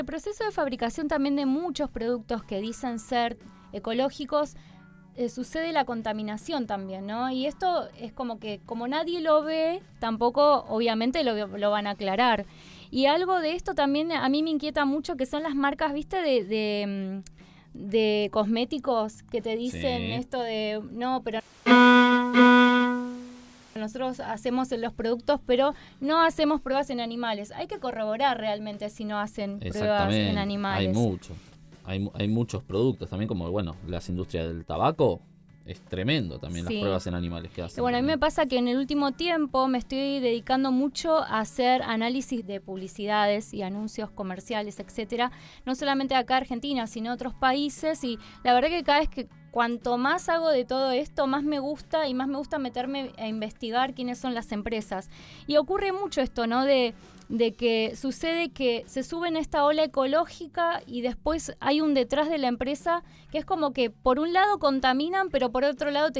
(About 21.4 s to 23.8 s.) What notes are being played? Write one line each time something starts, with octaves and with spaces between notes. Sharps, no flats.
B3
B3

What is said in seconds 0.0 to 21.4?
proceso de fabricación también de muchos productos que dicen ser ecológicos, eh, sucede la contaminación también, ¿no? Y esto es como que como nadie lo ve, tampoco obviamente lo, lo van a aclarar. Y algo de esto también a mí me inquieta mucho, que son las marcas, viste, de, de, de cosméticos que te dicen Sí. esto de, no, pero